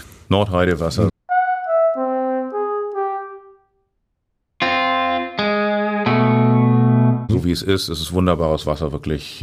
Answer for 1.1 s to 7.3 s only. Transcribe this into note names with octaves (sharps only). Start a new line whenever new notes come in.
F#5
E5
C4
G#4
G4
C4 F4
G#3
B2 A3